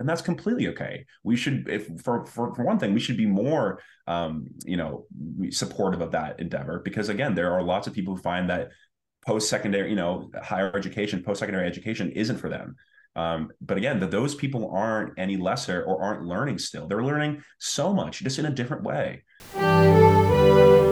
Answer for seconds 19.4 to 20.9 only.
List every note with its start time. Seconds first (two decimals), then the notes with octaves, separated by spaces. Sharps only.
19.57 G2 E3 G3 D4 G4
19.94 A4
20.33 E2 D3 G3 B4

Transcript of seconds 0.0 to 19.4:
And that's completely okay. We should, if for, for, for one thing, we should be more, um, you know, supportive of that endeavor because again, there are lots of people who find that post-secondary, you know, higher education, post-secondary education isn't for them. Um, but again, that those people aren't any lesser or aren't learning still. They're learning so much, just in a different way.